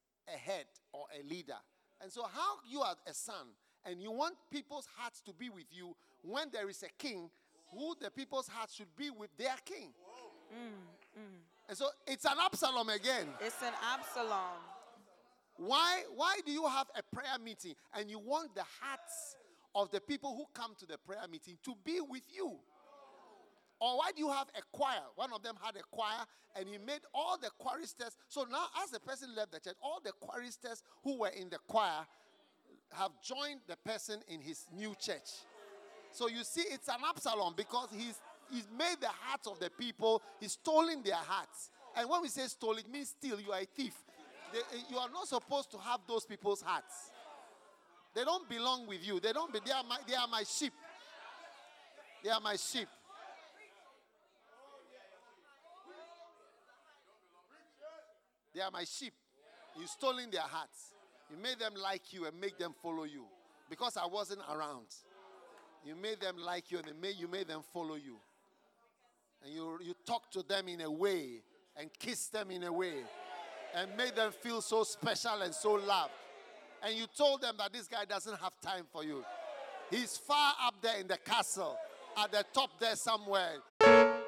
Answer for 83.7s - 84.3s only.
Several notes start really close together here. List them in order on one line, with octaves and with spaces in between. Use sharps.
A4 C#5 A#3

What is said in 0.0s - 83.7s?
a head or a leader. And so, how you are a son and you want people's hearts to be with you when there is a king who the people's hearts should be with their king. Mm, mm. And so, it's an Absalom again. It's an Absalom. Why, why do you have a prayer meeting and you want the hearts of the people who come to the prayer meeting to be with you? Or why do you have a choir? One of them had a choir and he made all the choristers. So now, as the person left the church, all the choristers who were in the choir have joined the person in his new church. So you see, it's an Absalom because he's he's made the hearts of the people, he's stolen their hearts. And when we say stole, it means steal. You are a thief. They, you are not supposed to have those people's hearts. They don't belong with you. They don't. Be, they are my. They are my sheep. They are my sheep. They are my sheep. You stolen their hearts. You made them like you and make them follow you. Because I wasn't around. You made them like you and they made, you made them follow you. And you, you talk to them in a way and kiss them in a way and made them feel so special and so loved. And you told them that this guy doesn't have time for you. He's far up there in the castle, at the top there somewhere.